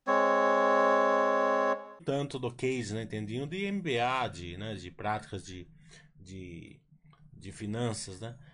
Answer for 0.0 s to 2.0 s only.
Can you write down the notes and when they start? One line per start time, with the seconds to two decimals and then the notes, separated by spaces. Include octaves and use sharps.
0.07 G#3 C4 C#5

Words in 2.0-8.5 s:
tanto do case, né? entendiam de MBA, de, né? de práticas de, de, de finanças, né?